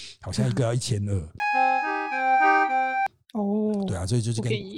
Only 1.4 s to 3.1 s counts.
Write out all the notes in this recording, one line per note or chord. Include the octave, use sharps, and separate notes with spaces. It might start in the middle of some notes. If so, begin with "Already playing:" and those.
Already playing: G#5
C4
D#4 G4
C4 G5
D#4 G4
C4 G5